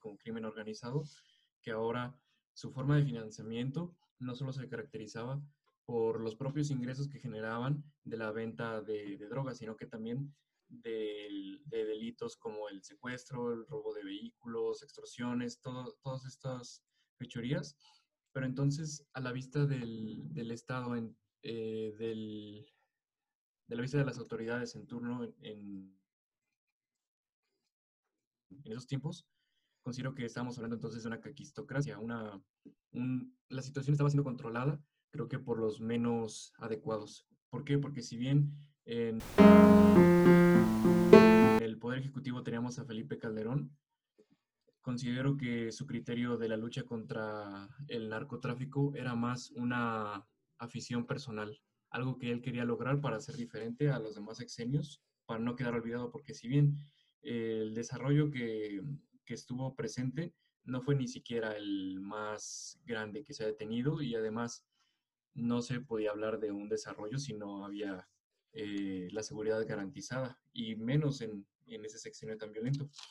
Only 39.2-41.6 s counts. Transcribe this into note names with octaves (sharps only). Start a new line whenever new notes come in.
F#2 G#3
F#2
F3
F3
A2
F3
A2 A3
A2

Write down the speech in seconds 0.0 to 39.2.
como crimen organizado, que ahora su forma de financiamiento no solo se caracterizaba por los propios ingresos que generaban de la venta de, drogas, sino que también de, delitos como el secuestro, el robo de vehículos, extorsiones, todas estas fechorías. Pero entonces, a la vista del, Estado, en, eh, del, de la vista de las autoridades en turno en, esos tiempos, considero que estamos hablando entonces de una caquistocracia, una, la situación estaba siendo controlada, creo que por los menos adecuados. ¿Por qué? Porque si bien en